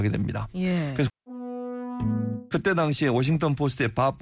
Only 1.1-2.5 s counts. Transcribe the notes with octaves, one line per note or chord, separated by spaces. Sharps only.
B3
A2 G3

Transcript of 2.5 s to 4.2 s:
그때 당시에 워싱턴 포스트의 밥